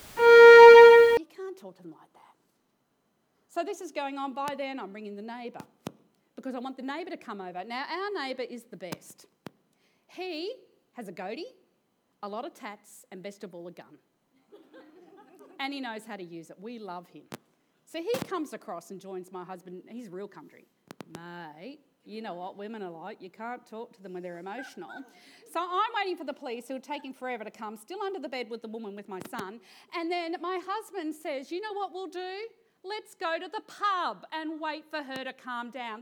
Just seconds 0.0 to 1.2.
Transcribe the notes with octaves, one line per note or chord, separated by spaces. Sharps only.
A#4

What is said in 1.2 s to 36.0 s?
You can't talk to them like that. So this is going on. By then, I'm ringing the neighbour because I want the neighbour to come over. Now, our neighbour is the best. He has a goatee, a lot of tats, and best of all, a gun. and he knows how to use it. We love him. So he comes across and joins my husband. He's real country. Mate, you know what women are like. You can't talk to them when they're emotional. So I'm waiting for the police who are taking forever to come, still under the bed with the woman with my son. And then my husband says, You know what we'll do? Let's go to the pub and wait for her to calm down.